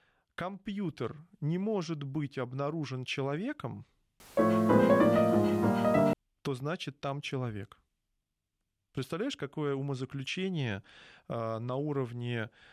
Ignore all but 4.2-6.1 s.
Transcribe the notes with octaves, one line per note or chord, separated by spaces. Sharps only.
A2 F3 A3 C#5
A#2 F3 G#3 C4 B4
C5
C#5
A2 F3 A#3 D5
D#5
G#2 F3 G#3
A#2 G3 A#3
D#5
D3 G3 A#3 E5